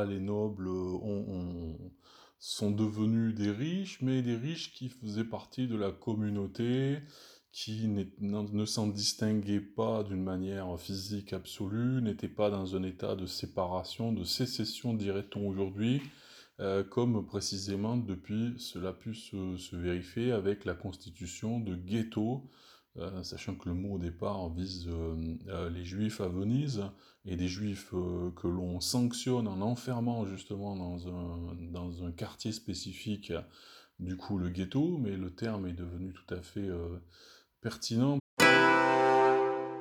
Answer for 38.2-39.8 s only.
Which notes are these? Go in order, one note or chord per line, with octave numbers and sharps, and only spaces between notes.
C3 E4 B4